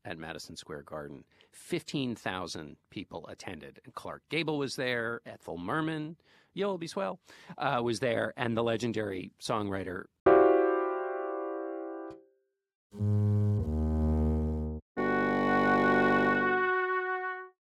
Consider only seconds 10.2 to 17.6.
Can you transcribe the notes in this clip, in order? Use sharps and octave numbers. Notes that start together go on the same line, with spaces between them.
E4 F#4 G4 C5 D5 F5
G#2
D#2
G1 F#4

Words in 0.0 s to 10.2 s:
at Madison Square Garden. 15,000 people attended. And Clark Gable was there, Ethel Merman, You'll Be Swell, uh, was there, and the legendary songwriter